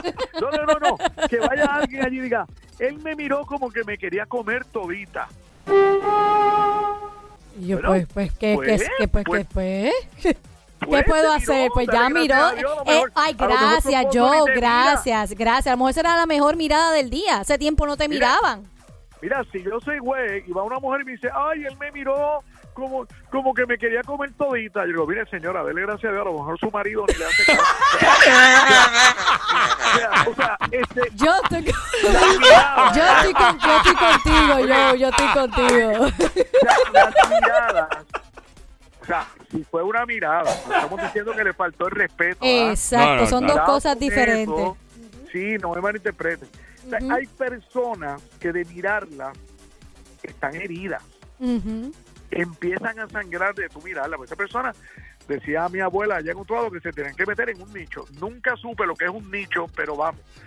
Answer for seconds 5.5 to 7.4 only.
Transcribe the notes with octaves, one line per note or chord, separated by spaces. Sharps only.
G4
G#4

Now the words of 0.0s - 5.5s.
No, no, no, no, que vaya alguien allí y diga, él me miró como que me quería comer todita.